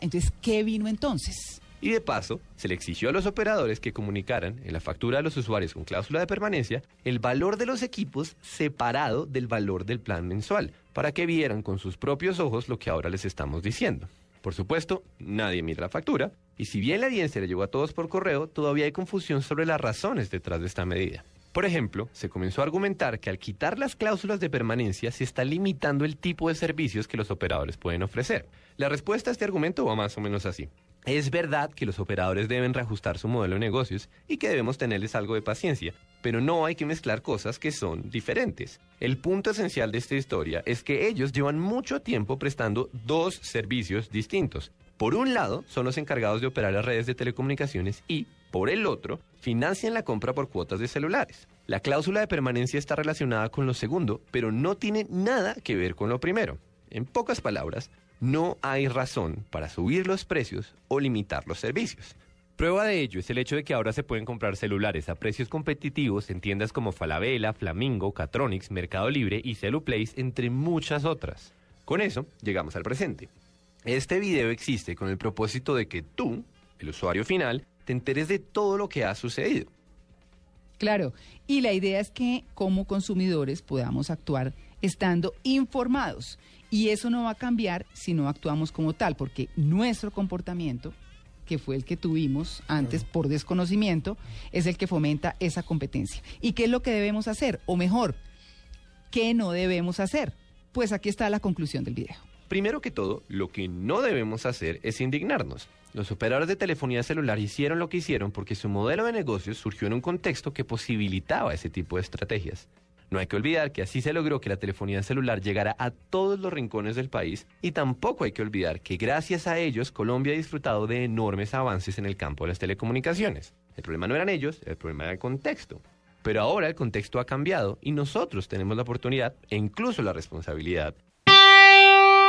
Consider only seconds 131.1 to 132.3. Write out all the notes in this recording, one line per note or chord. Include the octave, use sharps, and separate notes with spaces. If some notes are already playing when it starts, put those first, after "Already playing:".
G4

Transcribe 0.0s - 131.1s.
Entonces, ¿qué vino entonces? Y de paso, se le exigió a los operadores que comunicaran en la factura de los usuarios con cláusula de permanencia el valor de los equipos separado del valor del plan mensual, para que vieran con sus propios ojos lo que ahora les estamos diciendo. Por supuesto, nadie mira la factura, y si bien la audiencia le llegó a todos por correo, todavía hay confusión sobre las razones detrás de esta medida. Por ejemplo, se comenzó a argumentar que al quitar las cláusulas de permanencia se está limitando el tipo de servicios que los operadores pueden ofrecer. La respuesta a este argumento va más o menos así. Es verdad que los operadores deben reajustar su modelo de negocios y que debemos tenerles algo de paciencia, pero no hay que mezclar cosas que son diferentes. El punto esencial de esta historia es que ellos llevan mucho tiempo prestando dos servicios distintos. Por un lado, son los encargados de operar las redes de telecomunicaciones y, por el otro, financian la compra por cuotas de celulares. La cláusula de permanencia está relacionada con lo segundo, pero no tiene nada que ver con lo primero. En pocas palabras, no hay razón para subir los precios o limitar los servicios. Prueba de ello es el hecho de que ahora se pueden comprar celulares a precios competitivos en tiendas como Falabella, Flamingo, Catronics, Mercado Libre y Celuplace, entre muchas otras. Con eso, llegamos al presente. Este video existe con el propósito de que tú, el usuario final, te enteres de todo lo que ha sucedido. Claro, y la idea es que como consumidores podamos actuar estando informados. Y eso no va a cambiar si no actuamos como tal, porque nuestro comportamiento, que fue el que tuvimos antes por desconocimiento, es el que fomenta esa competencia. ¿Y qué es lo que debemos hacer? O mejor, ¿qué no debemos hacer? Pues aquí está la conclusión del video. Primero que todo, lo que no debemos hacer es indignarnos. Los operadores de telefonía celular hicieron lo que hicieron porque su modelo de negocios surgió en un contexto que posibilitaba ese tipo de estrategias. No hay que olvidar que así se logró que la telefonía celular llegara a todos los rincones del país y tampoco hay que olvidar que gracias a ellos Colombia ha disfrutado de enormes avances en el campo de las telecomunicaciones. El problema no eran ellos, el problema era el contexto. Pero ahora el contexto ha cambiado y nosotros tenemos la oportunidad e incluso la responsabilidad